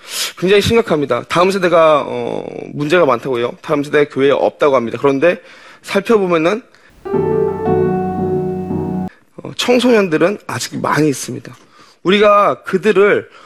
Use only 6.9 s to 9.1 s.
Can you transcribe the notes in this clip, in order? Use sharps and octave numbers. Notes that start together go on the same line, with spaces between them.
G4
F#2 D#3 F#3 A4
G4
A4
F#2 D#3 F#3 F#4
F#2 D#3 F#3
F#2 D#3 F#3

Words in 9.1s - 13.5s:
어, 청소년들은 아직 많이 있습니다. 우리가 그들을